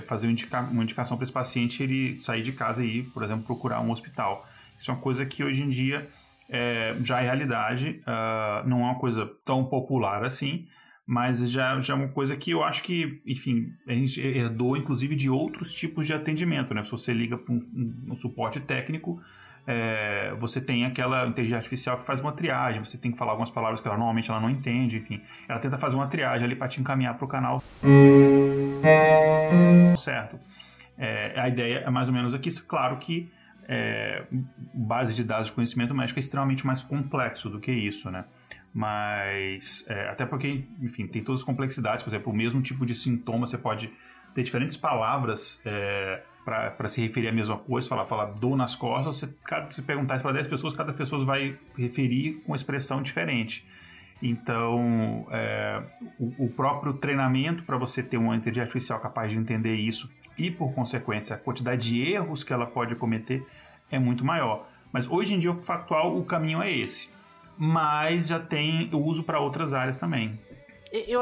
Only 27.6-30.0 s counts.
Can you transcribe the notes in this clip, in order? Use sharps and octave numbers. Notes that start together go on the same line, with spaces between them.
C#3
D#3
F3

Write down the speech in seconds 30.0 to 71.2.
certo. É, a ideia é mais ou menos aqui, claro que é, base de dados de conhecimento médico é extremamente mais complexo do que isso, né? mas é, até porque, enfim, tem todas as complexidades, por exemplo, o mesmo tipo de sintoma você pode ter diferentes palavras é, para se referir à mesma coisa, falar, falar dor nas costas, você, cada, se perguntar para 10 pessoas, cada pessoa vai referir com expressão diferente. Então, é, o, o, próprio treinamento para você ter uma inteligência artificial capaz de entender isso e, por consequência, a quantidade de erros que ela pode cometer é muito maior. Mas hoje em dia, o factual, o caminho é esse mas já tem uso para outras áreas também. Eu